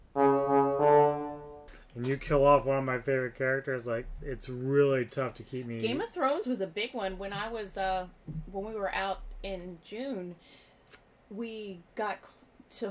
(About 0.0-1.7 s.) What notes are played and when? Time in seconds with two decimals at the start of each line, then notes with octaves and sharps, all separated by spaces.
0.16 C#3
0.48 C#3
0.79 D3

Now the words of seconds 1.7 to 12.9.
and you kill off one of my favorite characters, like it's really tough to keep me. Game of Thrones was a big one when I was uh when we were out in June. We got to